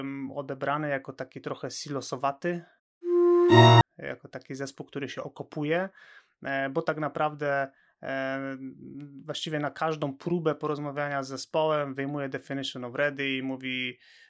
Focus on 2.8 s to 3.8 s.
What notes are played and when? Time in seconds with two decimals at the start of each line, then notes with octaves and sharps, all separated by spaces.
3.03 F4
3.50 A#2 E4 F#4 A#5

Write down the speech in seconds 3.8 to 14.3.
jako taki zespół, który się okopuje, e, bo tak naprawdę właściwie na każdą próbę porozmawiania z zespołem wyjmuje definition of ready i mówi